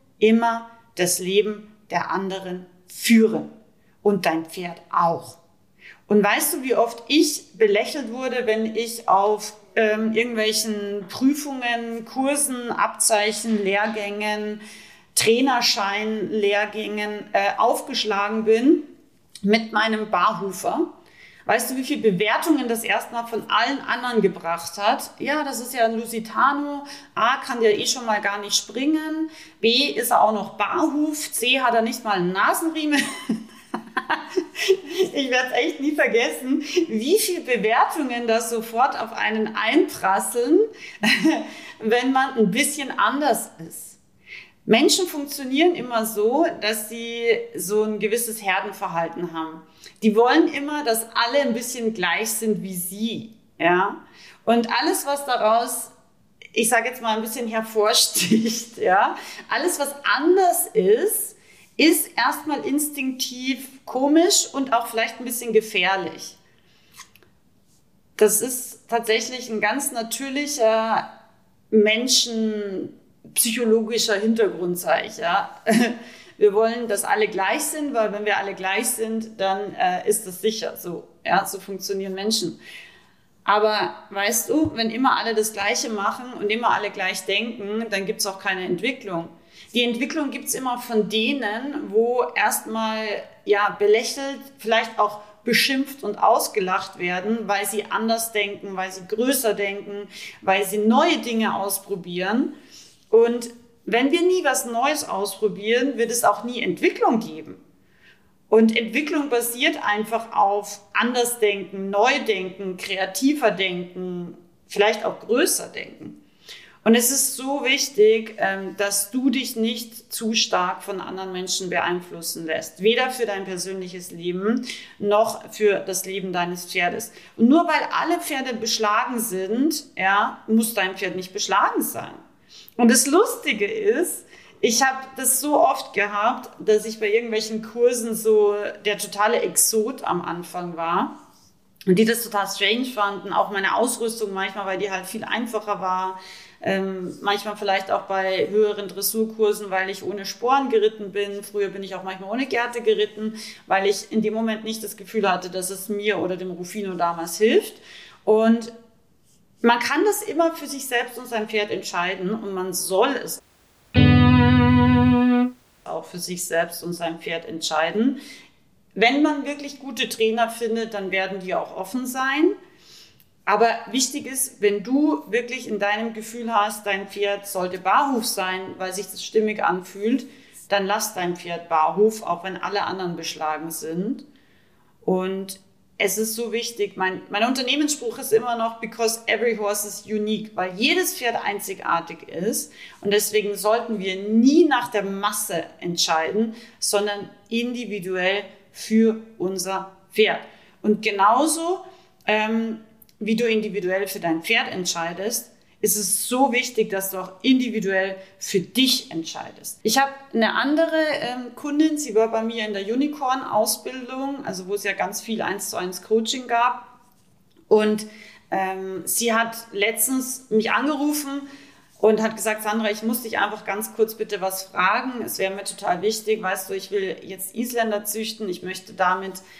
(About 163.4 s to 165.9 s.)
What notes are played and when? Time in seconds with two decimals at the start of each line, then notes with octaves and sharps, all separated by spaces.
163.96 F2 G#2 D3 B3